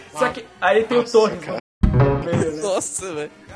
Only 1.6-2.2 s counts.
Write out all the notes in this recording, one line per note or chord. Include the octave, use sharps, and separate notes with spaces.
D#3
B2
C#3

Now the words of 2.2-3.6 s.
no meio, né? Nossa, velho.